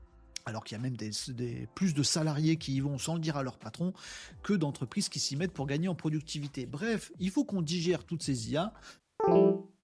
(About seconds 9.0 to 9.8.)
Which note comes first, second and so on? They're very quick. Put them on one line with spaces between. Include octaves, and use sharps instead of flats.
A4 G4 F3 E4 G3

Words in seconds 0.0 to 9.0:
alors qu'il y a même plus de salariés qui y vont sans le dire à leur patron que d'entreprises qui s'y mettent pour gagner en productivité. Bref, il faut qu'on digère toutes ces IA